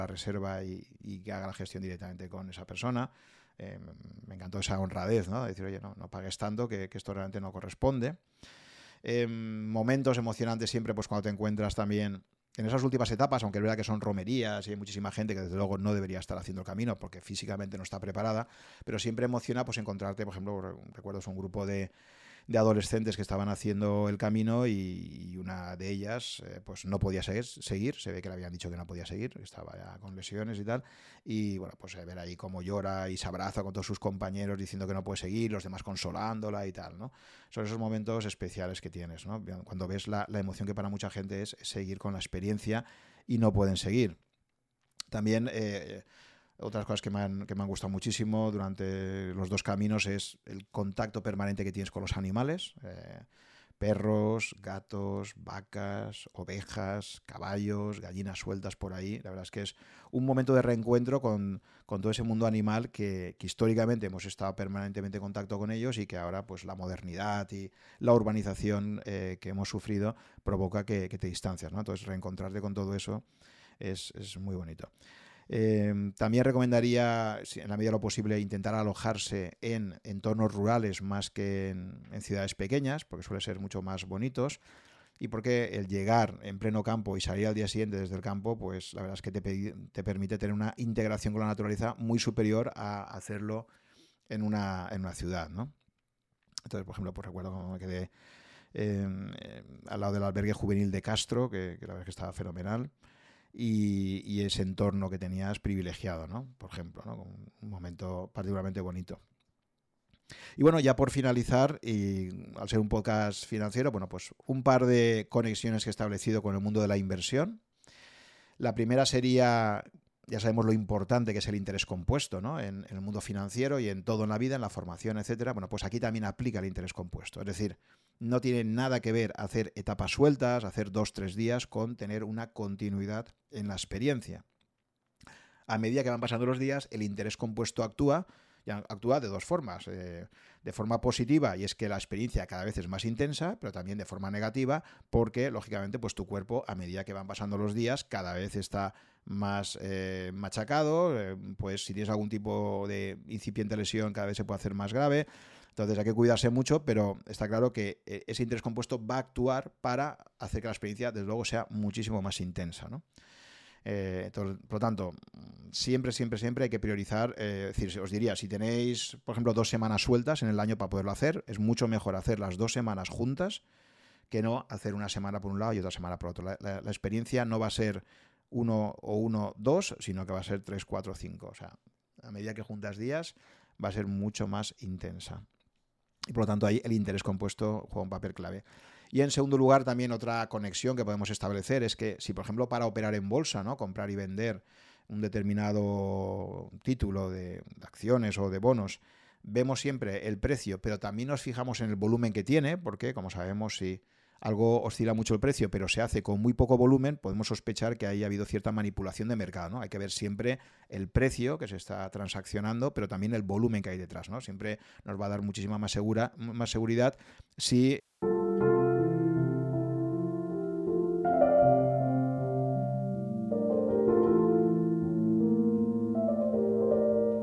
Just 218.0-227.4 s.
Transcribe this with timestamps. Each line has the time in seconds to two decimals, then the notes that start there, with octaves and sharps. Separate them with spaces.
218.22 G3 F4 A4
218.60 C3 F4 A4
218.98 E3
219.36 C3
219.73 E4
220.11 F3
220.49 E4 G4
220.87 F3 F4 A4
221.24 C4 F5
221.33 E5
221.41 D5 F5
221.62 C3
222.00 C4
222.38 C3
222.75 G3
223.13 A2
223.50 D4 A#4 D5
223.70 A4 C5
223.88 A2 G4 A#4
224.08 F4 A4
224.26 E3 F4 A4
224.65 E3
225.02 A2
225.40 A#3
225.77 A2
226.15 A3 E5
226.28 D5
226.40 C5
226.52 A2 G4 A#4
226.81 C5
226.90 A2 A#4 D5